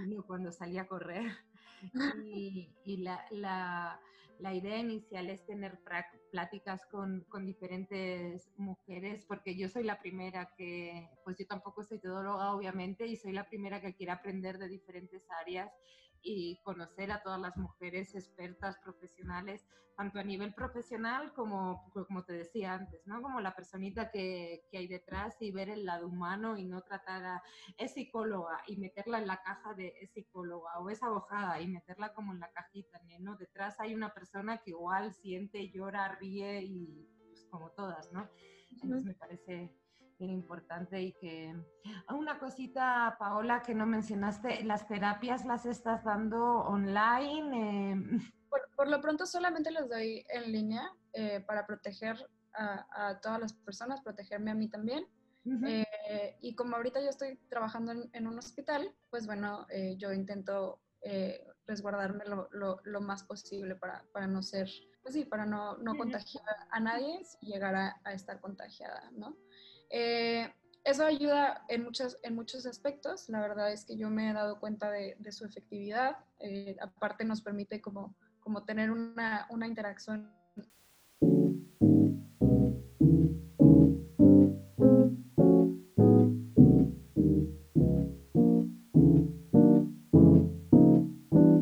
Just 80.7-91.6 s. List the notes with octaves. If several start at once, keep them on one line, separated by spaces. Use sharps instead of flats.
D3 F3 A3 C#4 F#4
G#2 D#3 G3 A#3 C#4
C#2 B2 G3 B3
D#2 C#3 E3
D#2 C#3 E3 G#3 C#4
G2 D3 G3 C4
B2 G#3 C4
F3 A3 C#4 F#4
A2 F#3 B3 D#4 G#4
C#2 C3 D#3 F#3 A3
D#2 D3 G3
C#2 C#3 F3
F3 A#3 D4
D2 C#3 E3
D#3 F#3 A#3 D4
F2 C#3 E3 G#3
C#3 F3 A#3 D#4
E3 G3 B3 D4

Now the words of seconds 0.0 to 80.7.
cuando salí a correr. Y, y la, la, la, idea inicial es tener pláticas con, con, diferentes mujeres, porque yo soy la primera que, pues yo tampoco soy todóloga, obviamente, y soy la primera que quiere aprender de diferentes áreas y conocer a todas las mujeres expertas, profesionales, tanto a nivel profesional como, como te decía antes, ¿no? Como la personita que, que hay detrás y ver el lado humano y no tratar a, es psicóloga y meterla en la caja de es psicóloga o es abogada y meterla como en la cajita, ¿no? Detrás hay una persona que igual siente, llora, ríe y pues como todas, ¿no? Entonces me parece bien importante y que ah, una cosita, Paola, que no mencionaste, las terapias las estás dando online. Eh, por, lo pronto solamente las doy en línea eh, para proteger a, todas las personas, protegerme a mí también. Eh, y como ahorita yo estoy trabajando en, un hospital, pues bueno, yo intento resguardarme lo, lo, más posible para, para, no ser, pues sí, para no, no contagiar a nadie y llegar a, a estar contagiada, ¿no? Eh, eso ayuda en, muchos, en muchos aspectos. La verdad es que yo me he dado cuenta de, su efectividad. Eh, aparte nos permite como, como tener una, una, interacción